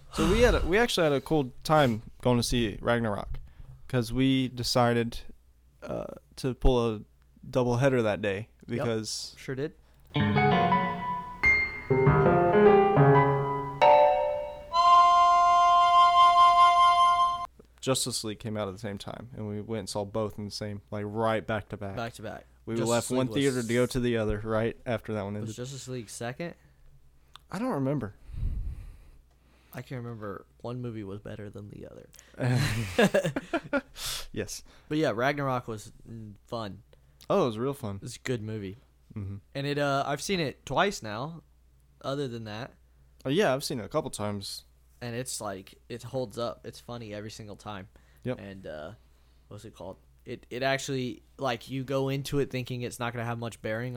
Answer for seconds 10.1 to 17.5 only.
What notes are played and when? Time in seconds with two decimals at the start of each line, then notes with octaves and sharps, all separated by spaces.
10.16 G#2 D3
10.34 C#2 G#4 F#5
10.51 F3 F#3 A#3 F4 B4
10.72 B5
11.43 C7
11.90 C3
12.06 C2
12.26 F3
12.53 G#3
12.66 G4
12.97 C#3
13.15 B5
13.82 C5 D5 F#5 A5 A#5
14.74 F5 C6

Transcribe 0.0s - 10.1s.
So we had a, we actually had a cool time going to see Ragnarok because we decided uh, to pull a double header that day because Sure did.